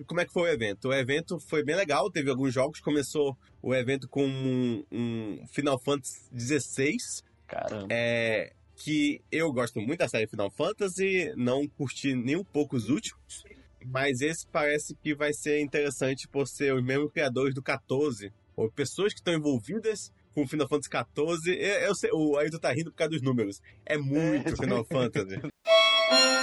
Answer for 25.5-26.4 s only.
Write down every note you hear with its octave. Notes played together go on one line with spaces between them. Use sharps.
E5 C#6
C4 F6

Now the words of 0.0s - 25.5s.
como é que foi o evento. O evento foi bem legal, teve alguns jogos. Começou o evento com um, um Final Fantasy XVI, Caramba. é, que eu gosto muito da série Final Fantasy, não curti nem um pouco os últimos, mas esse parece que vai ser interessante por ser os mesmos criadores do 14, ou pessoas que estão envolvidas com Final Fantasy XIV. Eu, eu sei, o Ailton tá rindo por causa dos números. É muito É. Final Fantasy.